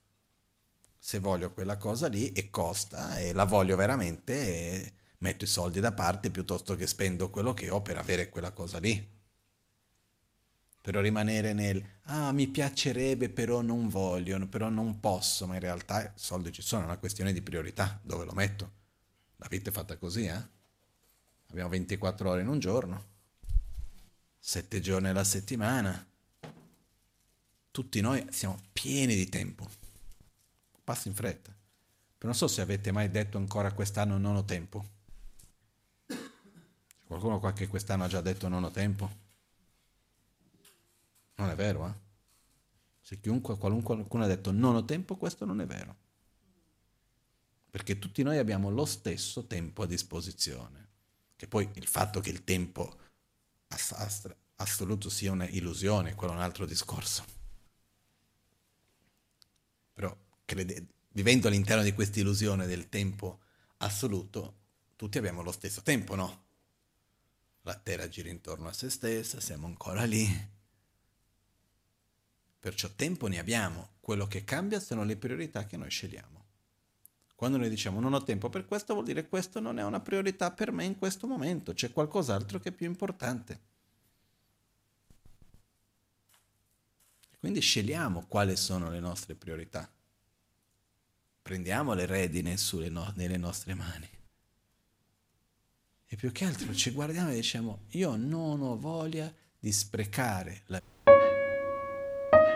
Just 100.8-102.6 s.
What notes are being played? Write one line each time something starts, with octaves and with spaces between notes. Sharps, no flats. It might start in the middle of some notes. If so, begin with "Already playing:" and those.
C#5
D#5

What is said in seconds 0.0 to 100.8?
Se voglio quella cosa lì e costa e la voglio veramente, metto i soldi da parte piuttosto che spendo quello che ho per avere quella cosa lì. Però rimanere nel, ah mi piacerebbe però non voglio, però non posso, ma in realtà i soldi ci sono, è una questione di priorità, dove lo metto? La vita è fatta così, eh? Abbiamo 24 ore in un giorno, 7 giorni alla settimana, tutti noi siamo pieni di tempo, passa in fretta. Però non so se avete mai detto ancora quest'anno non ho tempo. Qualcuno qua che quest'anno ha già detto non ho tempo? Non è vero, eh? Se chiunque, qualunque, qualcuno ha detto non ho tempo, questo non è vero. Perché tutti noi abbiamo lo stesso tempo a disposizione. Che poi il fatto che il tempo assoluto sia un'illusione, quello è un altro discorso. Però crede, vivendo all'interno di questa illusione del tempo assoluto, tutti abbiamo lo stesso tempo, no? la Terra gira intorno a se stessa, siamo ancora lì. Perciò tempo ne abbiamo, quello che cambia sono le priorità che noi scegliamo. Quando noi diciamo non ho tempo per questo, vuol dire questo non è una priorità per me in questo momento, c'è qualcos'altro che è più importante. Quindi scegliamo quali sono le nostre priorità. Prendiamo le redine no- nelle nostre mani. E più che altro ci guardiamo e diciamo, io non ho voglia di sprecare la